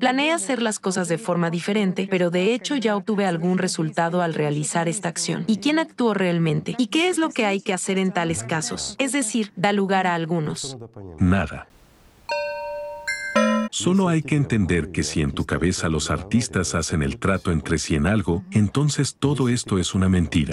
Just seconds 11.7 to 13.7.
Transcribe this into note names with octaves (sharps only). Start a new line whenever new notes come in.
D5 A#5
G6 G#6 C7
A3 C5 D#5 E6 A#6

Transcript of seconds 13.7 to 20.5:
Solo hay que entender que si en tu cabeza los artistas hacen el trato entre sí en algo, entonces todo esto es una mentira.